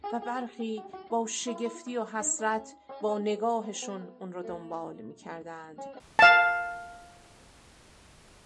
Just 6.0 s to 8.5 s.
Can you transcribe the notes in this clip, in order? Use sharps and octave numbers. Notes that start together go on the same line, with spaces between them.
F5 A5